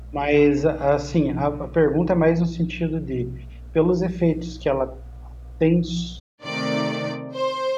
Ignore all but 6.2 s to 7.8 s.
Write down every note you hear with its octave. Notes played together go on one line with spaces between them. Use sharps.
C3 D#3 A3 D5
C5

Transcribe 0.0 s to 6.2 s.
Mas, assim, a, a pergunta é mais no sentido de, pelos efeitos que ela tem,